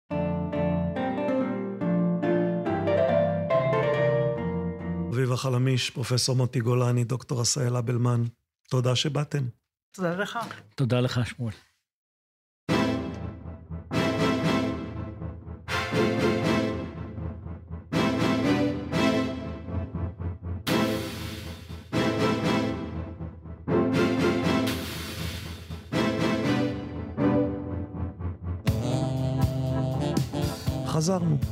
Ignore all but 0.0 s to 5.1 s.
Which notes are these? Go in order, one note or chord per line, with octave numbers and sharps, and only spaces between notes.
F2 D3 A3 D4
F2 D3 A3 D4
A#2 G3 A#3 C4
D4
C4
A#2 G3 A#3
A#2 F3 A3 D4
A#2 F3 A3 D4 F4
G2 E3 A#3 E4 G4
A#4 D5
C5 E5
G2 E3 A#3 D5 F5
D2 C3 E3 C5 E5
A4 C5
A#4 D5
D2 C3 E3 A#4 D5
F2 E3 A#3
F2 E3 A#3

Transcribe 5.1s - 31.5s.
אביבה חלמיש, פרופסור מוטי גולני, דוקטור עשאל אבלמן, תודה שבאתם. תודה לך. תודה לך, שמואל. חזרנו,